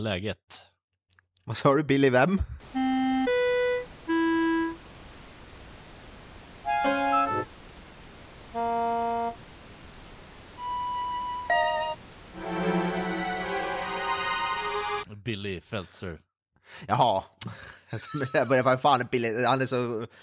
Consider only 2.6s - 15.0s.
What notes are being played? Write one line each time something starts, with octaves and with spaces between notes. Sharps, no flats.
C4
B4
E4
F5 G#5
C#4 C5
E6
G#2 B2 A4
A#3
B5
D#5 F5 A#5
F3 F#3 E4 A4 G5
F#5 B6
G4 C5 C#5 G5 G#5 B5
A#5 C6 D#6 F#6
G#4 D6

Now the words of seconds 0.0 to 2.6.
läget? Vad sa du, Billy vem?